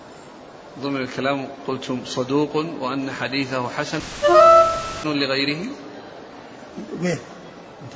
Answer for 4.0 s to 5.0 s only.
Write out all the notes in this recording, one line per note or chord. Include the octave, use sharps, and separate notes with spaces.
D5
F4
D#5
E5